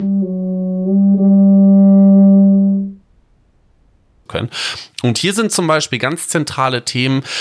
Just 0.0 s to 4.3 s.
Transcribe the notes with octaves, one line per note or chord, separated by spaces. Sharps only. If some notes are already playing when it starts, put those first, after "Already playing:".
Already playing: G3
F#3
G3
G3